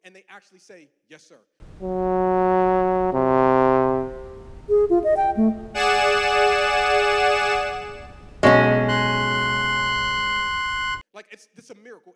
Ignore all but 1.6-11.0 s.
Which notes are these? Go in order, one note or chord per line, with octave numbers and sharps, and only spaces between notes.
F#3
C3
G#4
F4
D#5
G5
A3
G#4 D5 F#5 E7
B1 G#3 C#4 F#4 C#5
C6 F#6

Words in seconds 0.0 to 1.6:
and they actually say, yes, sir.